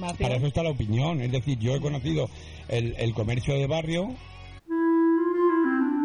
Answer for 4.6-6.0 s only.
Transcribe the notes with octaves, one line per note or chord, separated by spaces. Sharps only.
E4
F4
F4
E4
C4
D4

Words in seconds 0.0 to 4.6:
para eso está la opinión. Es decir, yo he conocido el, el comercio de barrio,